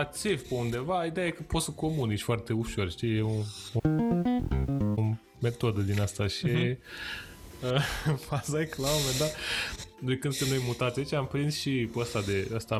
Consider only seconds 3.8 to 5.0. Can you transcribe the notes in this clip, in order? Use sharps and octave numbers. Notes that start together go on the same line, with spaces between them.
D#3
A#3
F3
B3
E1
C2
C#3
G#2